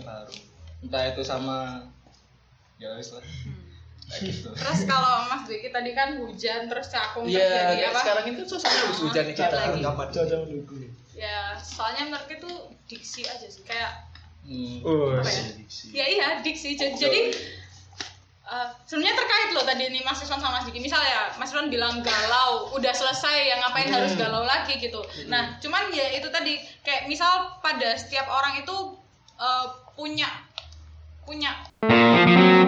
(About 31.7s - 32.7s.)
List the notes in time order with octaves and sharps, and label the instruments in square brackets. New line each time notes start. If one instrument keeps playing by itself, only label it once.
[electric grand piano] A3
[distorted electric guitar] A#2 [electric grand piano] A#3
[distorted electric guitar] F3
F3
[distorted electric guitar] F#3 [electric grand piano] C4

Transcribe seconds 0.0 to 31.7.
baru. Entah itu sama ya wes lah. Kayak gitu. Terus kalau Mas Diki tadi kan hujan terus cakung Iya, terjadi apa? sekarang itu suasana habis hujan nih kita Lagi. rekaman. Ya, soalnya menurut itu diksi aja sih kayak Hmm. Oh, apa ya? Ya iya diksi. Jadi, jadi eh, sebenarnya terkait loh tadi nih Mas Rizwan sama Mas Diki. Misalnya Mas Rizwan bilang galau, udah selesai, ya ngapain harus galau lagi gitu. Nah, cuman ya itu tadi kayak misal pada setiap orang itu eh, punya punya